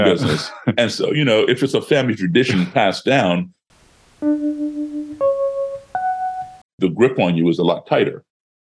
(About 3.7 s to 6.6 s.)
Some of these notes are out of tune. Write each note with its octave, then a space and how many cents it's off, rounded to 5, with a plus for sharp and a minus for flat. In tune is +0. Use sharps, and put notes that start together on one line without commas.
D4 +25
C#5 -15
F#5 +10